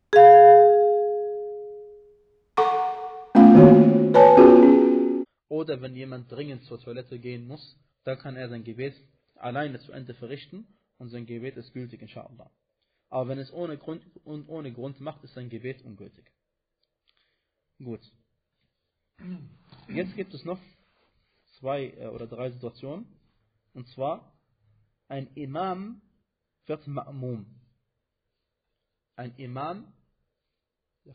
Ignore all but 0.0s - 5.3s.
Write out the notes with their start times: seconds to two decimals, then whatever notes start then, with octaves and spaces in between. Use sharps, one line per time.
0.13 G#4 F5
2.57 A4 F#5 A#5 C#6 D6
3.35 A3 B3 C#4 F4 F5
3.55 D#3 A#3 F#4 C#5
4.14 B4 C#5 D5 G#5 A5
4.37 B3 C#4 F4 F#4 G#4
4.63 C#4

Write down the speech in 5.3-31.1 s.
oder wenn jemand dringend zur Toilette gehen muss, dann kann er sein Gebet alleine zu Ende verrichten und sein Gebet ist gültig, inshallah. Aber wenn es ohne Grund, und ohne Grund macht, ist sein Gebet ungültig. Gut. Jetzt gibt es noch zwei äh, oder drei Situationen. Und zwar, ein Imam wird Ma'mum. Ein Imam, der